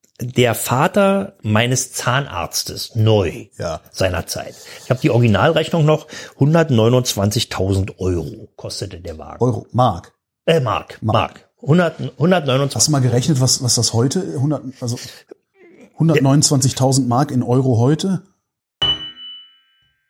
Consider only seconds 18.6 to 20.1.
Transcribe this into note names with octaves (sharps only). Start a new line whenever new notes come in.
F#7